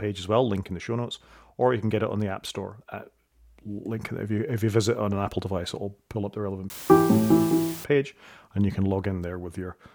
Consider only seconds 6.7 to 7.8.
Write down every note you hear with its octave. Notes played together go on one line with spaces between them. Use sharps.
E3 G4
A2
E3
E3